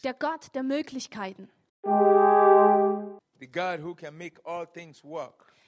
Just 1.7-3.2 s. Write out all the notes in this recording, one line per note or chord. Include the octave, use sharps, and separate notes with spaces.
G#3 G4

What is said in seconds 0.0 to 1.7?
Der Gott der Möglichkeiten.